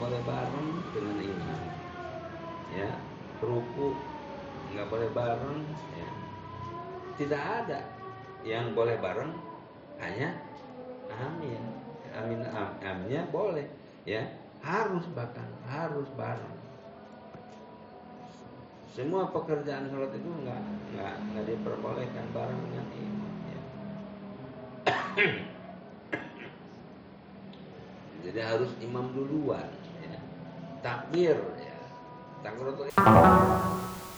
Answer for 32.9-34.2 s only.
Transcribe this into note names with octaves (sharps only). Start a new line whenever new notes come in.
G3
A2
E2
F#3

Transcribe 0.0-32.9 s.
boleh bareng dengan imam. Ya ruku nggak boleh bareng ya. Tidak ada yang boleh bareng hanya amin. Amin am, aminnya boleh ya harus bahkan harus bareng semua pekerjaan sholat itu nggak nggak nggak diperbolehkan bareng dengan imam jadi harus imam duluan ya. takbir ya. Takbiratul